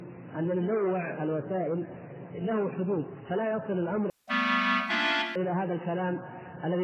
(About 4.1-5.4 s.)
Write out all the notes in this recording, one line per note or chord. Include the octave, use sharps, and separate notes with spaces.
G3 A3 B3
A#3 C#4 D4 F4 E5